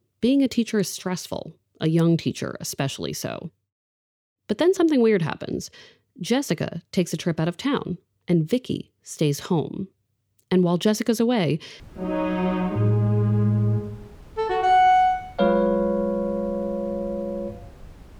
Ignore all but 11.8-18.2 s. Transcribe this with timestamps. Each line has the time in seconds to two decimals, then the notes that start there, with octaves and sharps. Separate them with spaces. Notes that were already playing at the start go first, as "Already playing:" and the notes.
11.97 F#3 D#4
12.75 A2 G#3
14.37 A4
14.49 F#4
14.63 F#5
15.39 F#3 G#3 F4 B4 C#5 F5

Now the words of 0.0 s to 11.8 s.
Being a teacher is stressful, a young teacher especially so. But then something weird happens. Jessica takes a trip out of town, and Vicki stays home. And while Jessica's away,